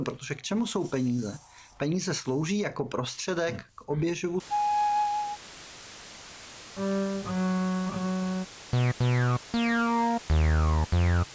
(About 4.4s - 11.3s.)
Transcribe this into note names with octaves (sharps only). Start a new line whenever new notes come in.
G#5
G3
F#3
F#3
B2
B2
A#3
D#2
F2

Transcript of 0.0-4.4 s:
protože k čemu jsou peníze? Peníze slouží jako prostředek k oběžovu